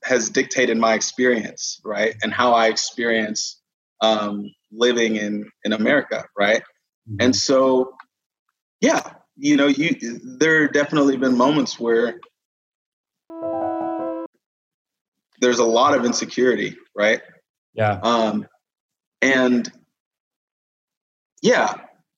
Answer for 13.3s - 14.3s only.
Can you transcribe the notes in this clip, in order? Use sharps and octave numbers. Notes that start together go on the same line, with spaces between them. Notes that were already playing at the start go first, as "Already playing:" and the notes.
Already playing: E4
C5 E5
G5
D#5 F#5
D#5 F#5
C5 E5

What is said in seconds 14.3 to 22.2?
there's a lot of insecurity, right? Yeah. Um, and yeah,